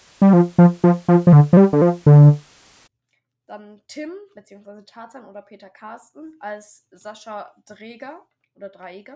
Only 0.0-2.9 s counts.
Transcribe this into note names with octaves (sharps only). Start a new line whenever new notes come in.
G3
F3
F3
F3
F3
F3
D3
F3
G3
D3
F3
D3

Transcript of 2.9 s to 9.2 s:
dann Tim bzw. Tarzan oder Peter Carsten als Sascha Dreger oder Dreiger.